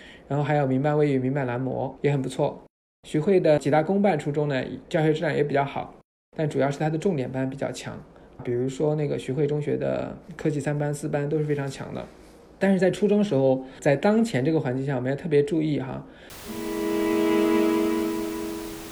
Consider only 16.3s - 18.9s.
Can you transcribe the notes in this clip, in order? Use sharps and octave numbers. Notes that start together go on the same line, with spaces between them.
G#3 A#3 E4